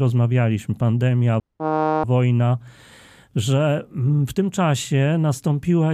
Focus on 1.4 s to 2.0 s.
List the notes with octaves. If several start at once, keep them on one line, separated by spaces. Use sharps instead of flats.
D#3